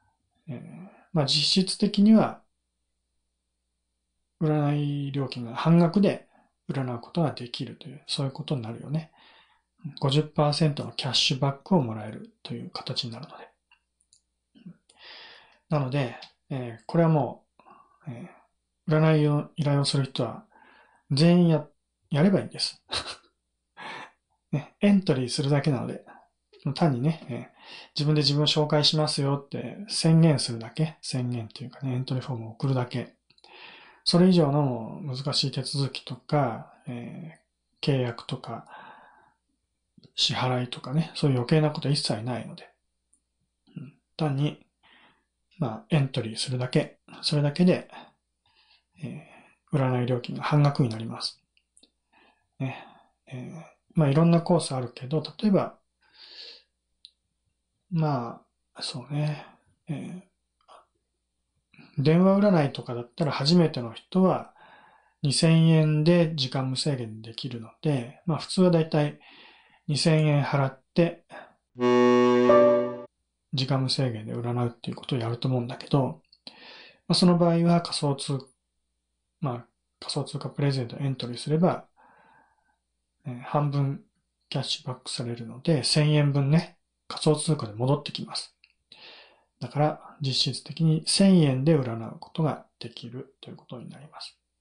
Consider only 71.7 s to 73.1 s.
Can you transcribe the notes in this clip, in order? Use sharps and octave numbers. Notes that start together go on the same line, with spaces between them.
B2
D5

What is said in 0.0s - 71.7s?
えー、まあ実質的には占い料金が半額で占うことができるという、そういうことになるよね。50%のキャッシュバックをもらえるという形になるので。なので、えー、これはもう、えー、占いを依頼をする人は全員や、やればいいんです。ね、エントリーするだけなので、単にね、えー、自分で自分を紹介しますよって宣言するだけ、宣言というかね、エントリーフォームを送るだけそれ以上の難しい手続きとか、えー、契約とか、支払いとかね、そういう余計なことは一切ないので、うん、単に、まあ、エントリーするだけ、それだけで、えー、占い料金が半額になります。ね。えー、まあ、いろんなコースあるけど、例えば、まあ、そうね、えー、電話占いとかだったら初めての人は、2000円で時間無制限できるので、まあ普通はだいたい 2000円払って